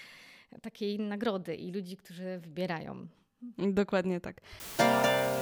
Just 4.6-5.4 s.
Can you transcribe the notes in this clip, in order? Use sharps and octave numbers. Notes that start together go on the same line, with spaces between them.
C3 G3 A#3 D5 F5
D5 F5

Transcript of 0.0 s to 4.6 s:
y, takiej nagrody i ludzi, którzy wybierają. Dokładnie tak.